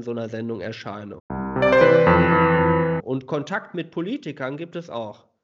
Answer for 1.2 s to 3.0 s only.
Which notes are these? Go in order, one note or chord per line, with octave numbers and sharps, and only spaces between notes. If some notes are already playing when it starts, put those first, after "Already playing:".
C2
C3
D5
C5
E3 B4
F2
E3
F2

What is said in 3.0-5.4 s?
Und Kontakt mit Politikern gibt es auch.